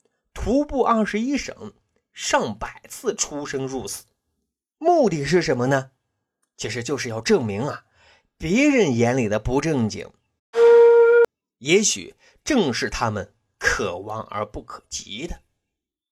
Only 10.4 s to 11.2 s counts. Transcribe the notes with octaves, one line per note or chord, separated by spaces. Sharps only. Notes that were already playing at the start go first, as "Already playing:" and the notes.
A#4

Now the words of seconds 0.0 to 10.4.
徒步二十一省，上百次出生入死，目的是什么呢？其实就是要证明啊，别人眼里的不正经，